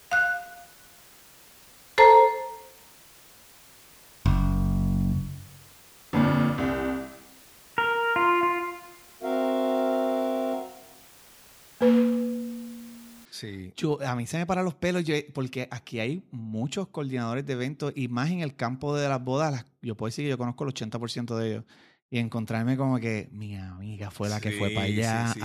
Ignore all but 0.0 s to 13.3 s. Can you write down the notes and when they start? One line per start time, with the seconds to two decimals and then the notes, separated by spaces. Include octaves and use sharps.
0.12 F5 F#6
1.98 A4 C5 A5 A#5
4.26 F#1
6.13 G1 F2 A#2
6.58 C2
7.78 A#4
8.16 F4
8.43 F4
9.23 C4 F#4 A#4 E5 F5
11.81 A#3 B4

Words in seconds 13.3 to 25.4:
Sí. Yo, a mí se me paran los pelos yo- porque aquí hay muchos coordinadores de eventos y más en el campo de las bodas. las- yo puedo decir que yo conozco el 80% de ellos. Y encontrarme como que mi amiga fue la que Sí, fue para allá sí, sí,